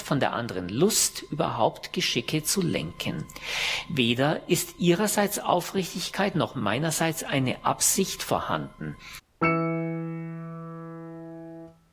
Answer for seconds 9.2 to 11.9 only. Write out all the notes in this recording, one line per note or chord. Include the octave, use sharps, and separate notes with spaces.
E3 E6 C#7 E7